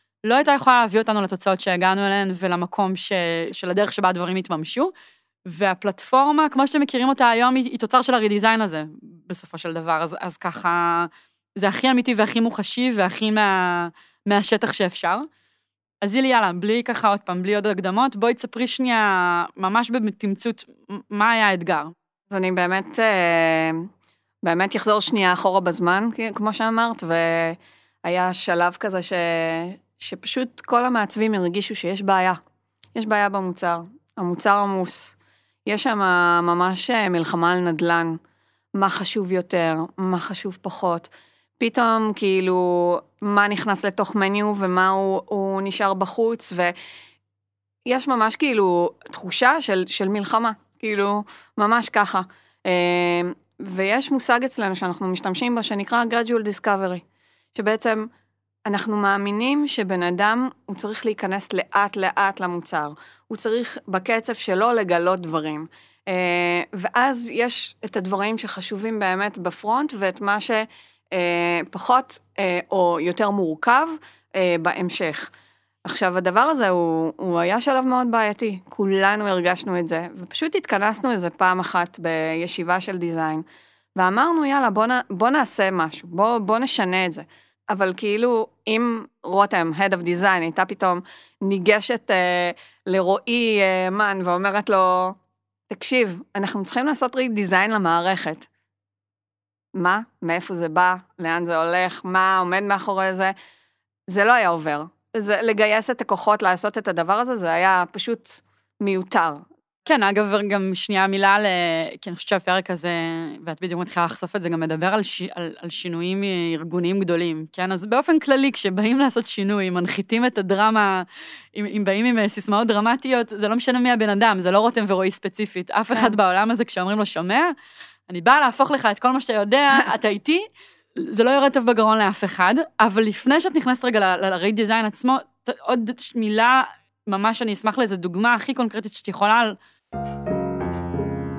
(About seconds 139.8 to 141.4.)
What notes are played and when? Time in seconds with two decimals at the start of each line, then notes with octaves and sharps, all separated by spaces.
139.93 C#2 F5
140.26 C#3 F#3 D#5
140.60 F2
140.94 C#3 G#3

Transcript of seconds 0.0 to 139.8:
לא הייתה יכולה להביא אותנו לתוצאות שהגענו אליהן ולמקום ש... של הדרך שבה הדברים התממשו. והפלטפורמה, כמו שאתם מכירים אותה היום, היא, היא תוצר של הרידיזיין הזה, בסופו של דבר. אז, אז ככה, זה הכי אמיתי והכי מוחשי והכי מה, מהשטח שאפשר. אז אילי, יאללה, בלי ככה עוד פעם, בלי עוד הקדמות, בואי תספרי שנייה, ממש בתמצות, מה היה האתגר. אז אני באמת, אה, באמת אחזור שנייה אחורה בזמן, כמו שאמרת, והיה שלב כזה ש, שפשוט כל המעצבים הרגישו שיש בעיה. יש בעיה במוצר, המוצר עמוס. יש שם ממש אה, מלחמה על נדל"ן, מה חשוב יותר, מה חשוב פחות. פתאום כאילו, מה נכנס לתוך מניו ומה הוא, הוא נשאר בחוץ, ויש ממש כאילו תחושה של, של מלחמה, כאילו, ממש ככה. אה, ויש מושג אצלנו שאנחנו משתמשים בו שנקרא gradual discovery, שבעצם אנחנו מאמינים שבן אדם, הוא צריך להיכנס לאט לאט למוצר. הוא צריך בקצב שלו לגלות דברים. אה, ואז יש את הדברים שחשובים באמת בפרונט, ואת מה שפחות אה, או יותר מורכב בהמשך. עכשיו, הדבר הזה הוא, הוא היה שלב מאוד בעייתי, כולנו הרגשנו את זה, ופשוט התכנסנו איזה פעם אחת בישיבה של דיזיין, ואמרנו, יאללה, בוא, נ, בוא נעשה משהו, בוא, בוא נשנה את זה. אבל כאילו, אם רותם, Head of Design, הייתה פתאום ניגשת אה, לרועי אה, מן ואומרת לו, תקשיב, אנחנו צריכים לעשות רידיזיין למערכת. מה? מאיפה זה בא? לאן זה הולך? מה עומד מאחורי זה? זה לא היה עובר. זה לגייס את הכוחות לעשות את הדבר הזה, זה היה פשוט מיותר. כן, אגב, גם שנייה מילה ל... כי אני חושבת שהפרק הזה, ואת בדיוק מתחילה לחשוף את זה, גם מדבר על, ש... על, על שינויים ארגוניים גדולים, כן? אז באופן כללי, כשבאים לעשות שינוי, מנחיתים את הדרמה, אם, אם באים עם סיסמאות דרמטיות, זה לא משנה מי הבן אדם, זה לא רותם ורועי ספציפית. אף כן. אחד בעולם הזה, כשאומרים לו, שומע, אני באה להפוך לך את כל מה שאתה יודע, אתה איתי, זה לא יורד טוב בגרון לאף אחד, אבל לפני שאת נכנסת רגע ל-redesign עצמו, עוד מילה ממש אני אשמח לאיזה דוגמה הכי קונקרטית שאת יכולה,